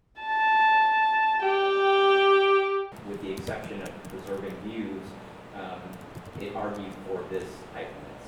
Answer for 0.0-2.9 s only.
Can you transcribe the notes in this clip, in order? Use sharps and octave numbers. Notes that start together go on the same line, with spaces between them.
A5
G4 G5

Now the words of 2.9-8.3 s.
with the exception of preserving views, um, it argued for this height limit.